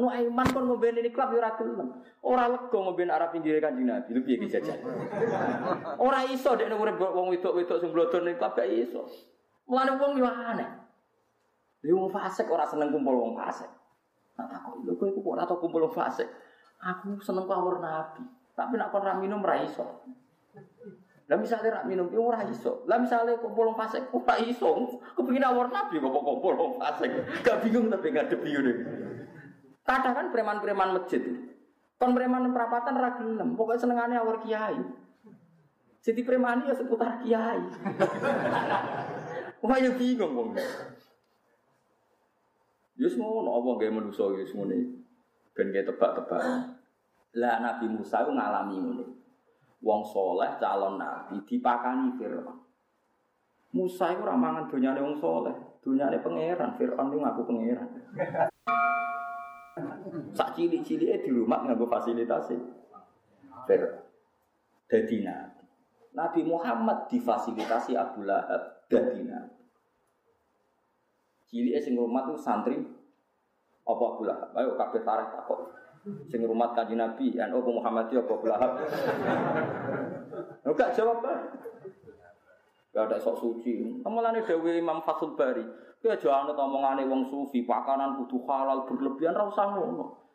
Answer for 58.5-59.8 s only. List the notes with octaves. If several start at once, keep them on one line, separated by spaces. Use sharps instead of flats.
F5 C#6 D#6 F6 D7